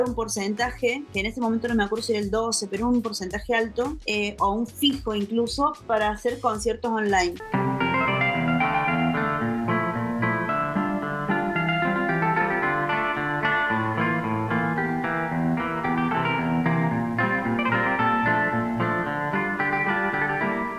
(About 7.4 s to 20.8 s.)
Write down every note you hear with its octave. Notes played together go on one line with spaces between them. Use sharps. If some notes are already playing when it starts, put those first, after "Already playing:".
Already playing: A4
C3 G3
F2 A#4
C5
E5
C3 G3 D5
F5
E2
F5
D3 A3 G5
G5
E2 F5
D3 A3
A#2
F3 A3 E4
A#2
F3 A3 E4
D3 E5
G3 D4 F4
D3
G3 D4 F4
E3 F5
F5
G3 C4 F4
F4
E3 G4
A4
G3 C4 F4 A4
G4
D3 F4
A3 D4
D3
A3 D4
A2
E3 A#3 F4
A2
E3 A#3 F4
E2 G4
E3 A#3
E2
E3 A#3
E2 G4
G4
C3 E3 A#3 A4
A#4
E2
C3 E3 A#3
A#2
G3 C4 F4
A#2
D5
C5
G3 C4 F4 A#4
G4
A#2 A4
F3 A3 D4
A#2
F3 A3 D4
D3
G3 D4 F4
D3 G4
G4
G3 D4 F4 G4
D3 G4
A4
G4
G3 A#3 E4